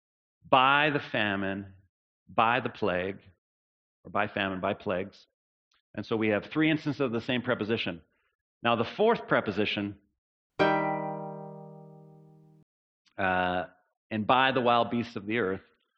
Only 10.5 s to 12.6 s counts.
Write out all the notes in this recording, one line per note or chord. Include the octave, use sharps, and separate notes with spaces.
D#3 G3 E5 G5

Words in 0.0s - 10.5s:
by the famine, by the plague, or by famine, by plagues. And so we have three instances of the same preposition. Now, the fourth preposition,